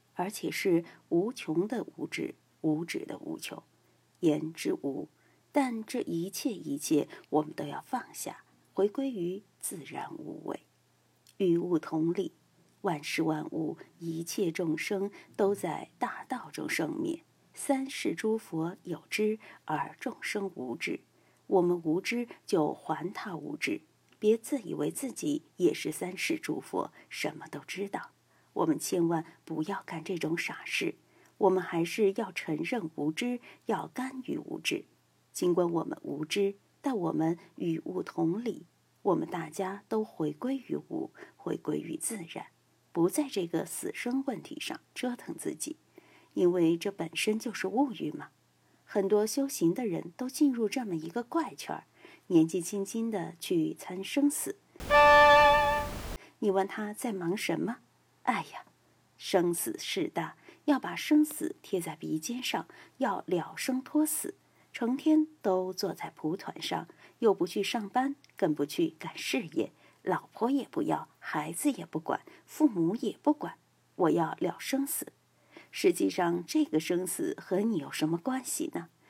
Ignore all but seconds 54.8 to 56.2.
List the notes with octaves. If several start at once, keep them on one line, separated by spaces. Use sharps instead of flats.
D5 A5